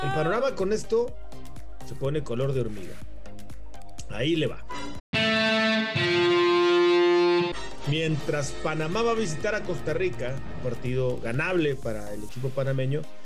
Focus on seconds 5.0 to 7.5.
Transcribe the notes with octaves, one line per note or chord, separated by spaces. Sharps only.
A3
F3